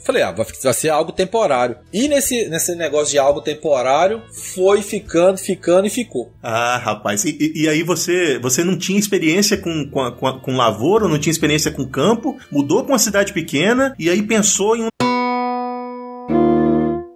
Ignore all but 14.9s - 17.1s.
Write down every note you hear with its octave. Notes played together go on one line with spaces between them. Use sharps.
B3
D#2 F4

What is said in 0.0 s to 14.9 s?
Falei, ah, vai ser algo temporário. E nesse, nesse negócio de algo temporário, foi ficando, ficando e ficou. Ah, rapaz, e, e aí você você não tinha experiência com, com, com, com lavoura, não tinha experiência com campo, mudou pra uma cidade pequena e aí pensou em um